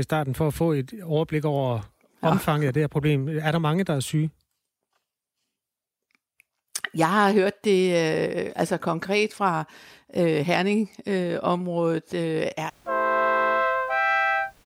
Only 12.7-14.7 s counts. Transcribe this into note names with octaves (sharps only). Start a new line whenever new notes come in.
A3 E4 G4 C5 E5
E5 G5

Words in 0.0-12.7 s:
i starten, for at få et overblik over omfanget ja. af det her problem. Er der mange, der er syge? Jeg har hørt det øh, altså konkret fra øh, Herning-området. Øh, øh, er